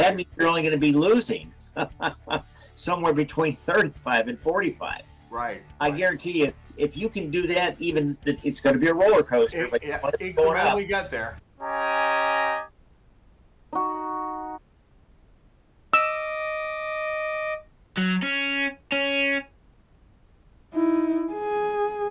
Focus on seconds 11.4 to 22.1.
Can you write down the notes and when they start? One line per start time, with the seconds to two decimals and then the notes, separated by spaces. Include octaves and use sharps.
11.61 C#4 G4 D#5 G#5 A#5
13.73 D#4 F#4
15.94 D#5 D6 E6
17.98 F#3
18.23 C#4
18.92 C#4
20.73 D#4 E4
21.33 G#4